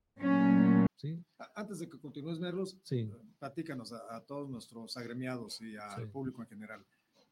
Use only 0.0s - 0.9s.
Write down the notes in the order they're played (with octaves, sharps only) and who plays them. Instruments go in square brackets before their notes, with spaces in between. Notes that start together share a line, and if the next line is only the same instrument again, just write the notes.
[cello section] A#2 F#3 A3 C#4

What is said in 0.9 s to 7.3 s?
Antes de que continúes, Merlos, sí. platícanos a, todos nuestros agremiados y al público en general.